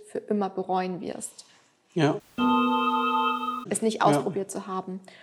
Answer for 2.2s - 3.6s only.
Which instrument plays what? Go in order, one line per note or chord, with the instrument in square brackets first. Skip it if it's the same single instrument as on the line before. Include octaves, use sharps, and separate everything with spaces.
[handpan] B3 [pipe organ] A#4 A5 C6 [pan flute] D#6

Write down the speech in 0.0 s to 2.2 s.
für immer bereuen wirst. Ja.